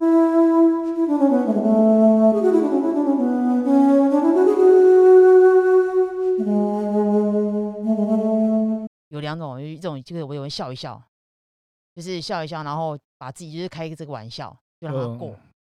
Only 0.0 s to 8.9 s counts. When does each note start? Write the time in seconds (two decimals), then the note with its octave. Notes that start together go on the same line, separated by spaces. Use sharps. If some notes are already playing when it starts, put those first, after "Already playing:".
Already playing: E4
0.96 E4
1.08 D4
1.19 C#4
1.30 B3
1.46 A3
1.53 G#3
1.62 A3
2.33 G#4
2.42 F#4
2.52 E4
2.62 D4
2.70 C#4
2.82 E4
2.94 D4
3.05 C#4
3.17 B3
3.64 C#4
4.11 D4
4.22 E4
4.34 F#4
4.45 G#4
4.57 F#4
6.38 A3
6.44 G#3
7.84 A3
7.96 G#3
8.07 A3
8.18 A3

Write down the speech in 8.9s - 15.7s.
有两种，就是这种就是我也会笑一笑，就是笑一笑，然后把自己就是开一个这个玩笑，就让他过。嗯